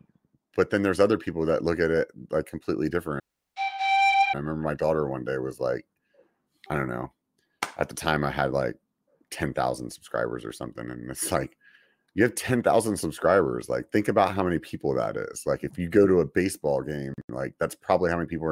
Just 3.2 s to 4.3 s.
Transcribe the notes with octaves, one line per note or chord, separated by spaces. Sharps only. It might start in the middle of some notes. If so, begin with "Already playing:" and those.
G5
G5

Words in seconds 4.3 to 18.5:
I remember my daughter one day was like, I don't know, at the time I had like 10,000 subscribers or something. And it's like, you have 10,000 subscribers. Like, think about how many people that is. Like, if you go to a baseball game, like, that's probably how many people are